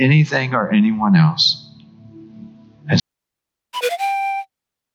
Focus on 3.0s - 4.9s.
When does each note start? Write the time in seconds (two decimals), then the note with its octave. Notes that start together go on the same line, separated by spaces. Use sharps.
3.74 B5
3.82 B4
3.90 F5
3.98 G5